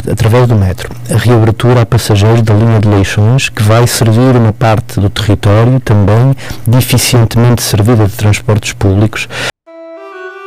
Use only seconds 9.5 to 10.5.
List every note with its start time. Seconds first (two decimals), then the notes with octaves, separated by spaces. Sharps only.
9.67 E4
9.97 G4
10.12 F#4
10.28 G4